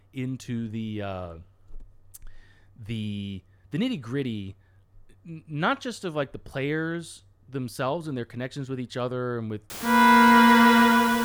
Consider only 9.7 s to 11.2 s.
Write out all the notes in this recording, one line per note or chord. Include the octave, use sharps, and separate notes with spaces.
A#3 B4